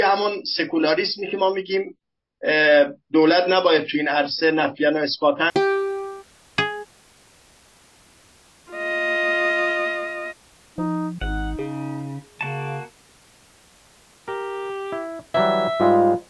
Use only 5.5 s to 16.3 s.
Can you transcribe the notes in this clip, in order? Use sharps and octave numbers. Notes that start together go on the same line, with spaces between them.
G4
G#4
F4 D#5
F3 D#4
G#1 D#4 F#5
C#3 G#4
C#3 A#3 F#4 A5
G4 A#4
E4
E3 F#3 G3 E5
G#2 G3 G#3 F4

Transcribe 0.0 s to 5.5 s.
همون سکولاریسمی که ما میگیم دولت نباید توی این عرصه نفیان و اثباتا